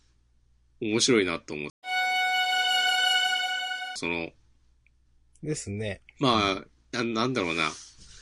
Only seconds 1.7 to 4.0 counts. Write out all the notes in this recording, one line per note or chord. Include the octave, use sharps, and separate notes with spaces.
F#5 F#6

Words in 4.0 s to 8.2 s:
その、ですね。まあ、な、なんだろうな。